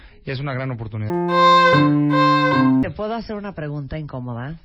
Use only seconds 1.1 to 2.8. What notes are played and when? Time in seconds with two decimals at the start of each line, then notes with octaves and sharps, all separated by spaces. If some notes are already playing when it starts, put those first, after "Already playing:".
Already playing: F3
1.32 C5
1.73 D3
2.12 C5
2.52 C3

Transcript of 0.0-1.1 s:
y es una gran oportunidad.